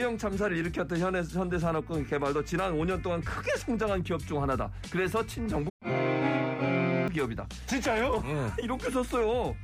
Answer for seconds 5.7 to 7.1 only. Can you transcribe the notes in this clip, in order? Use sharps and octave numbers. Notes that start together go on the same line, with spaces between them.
C3 D#3 F4
C#4
C3 F3 C#4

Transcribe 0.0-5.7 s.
형 참사를 일으켰던 현대, 현대산업개발도 지난 5년 동안 크게 성장한 기업 중 하나다. 그래서 친정부